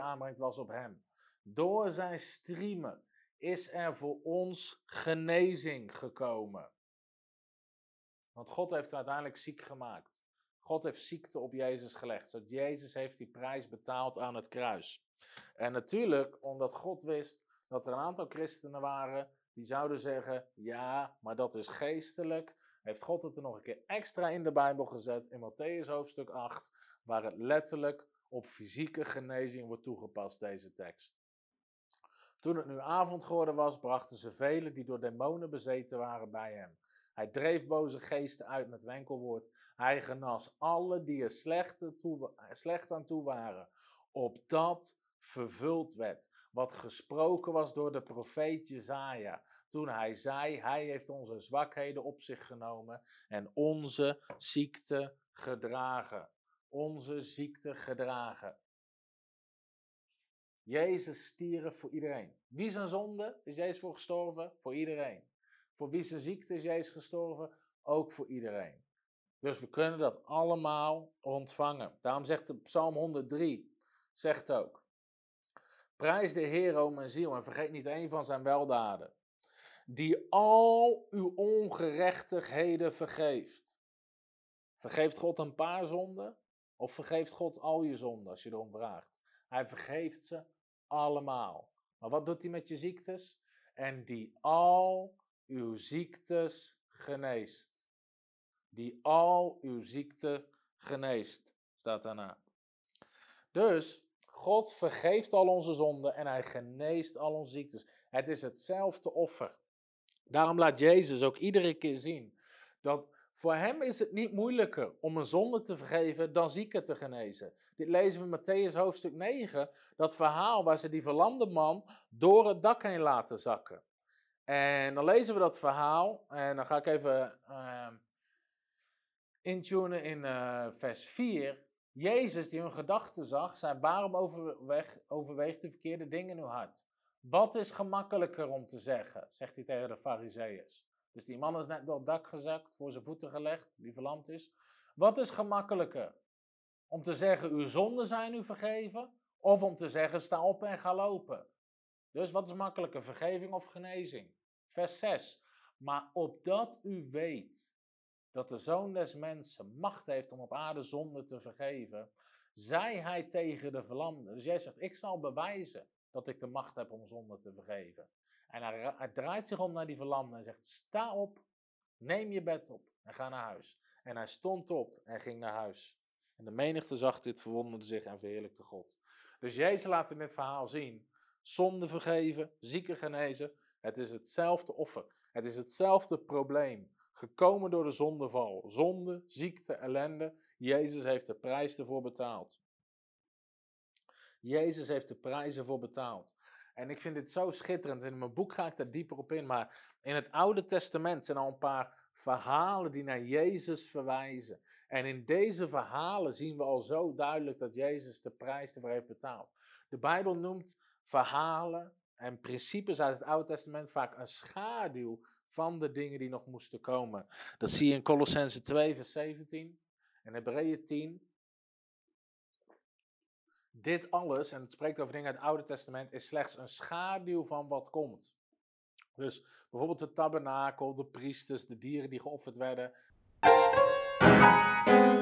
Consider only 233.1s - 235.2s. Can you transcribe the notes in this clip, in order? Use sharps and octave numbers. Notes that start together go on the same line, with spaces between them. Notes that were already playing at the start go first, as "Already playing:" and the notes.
A#4 C5 F5 G5 A5
C5 C#5
B1 E2 C3 E3 F#3 G#3
G#5 A#5 B5 D#6 F#6 C#7
G#3 B3 C4 G#4